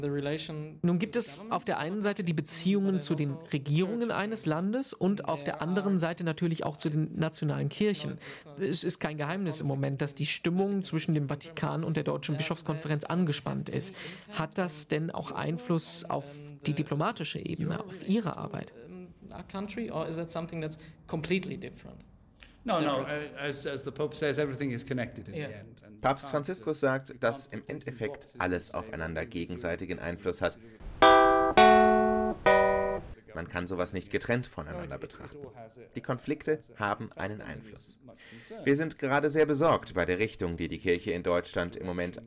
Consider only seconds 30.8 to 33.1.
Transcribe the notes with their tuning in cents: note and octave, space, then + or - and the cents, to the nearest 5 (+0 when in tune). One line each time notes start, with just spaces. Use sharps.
E4 -25 G4 +0 B4 +40
A3 -25 F#4 +0
G3 -25 B4 +0 D#5 +0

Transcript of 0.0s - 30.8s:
the relation. Nun gibt es auf der einen Seite die Beziehungen zu den Regierungen eines Landes und auf der anderen Seite natürlich auch zu den nationalen Kirchen. Es ist kein Geheimnis im Moment, dass die Stimmung zwischen dem Vatikan und der Deutschen Bischofskonferenz angespannt ist. Hat das denn auch Einfluss auf die diplomatische Ebene, auf Ihre Arbeit? Country, or is that something that's completely different? Papst Franziskus sagt, dass im Endeffekt alles aufeinander gegenseitigen Einfluss hat.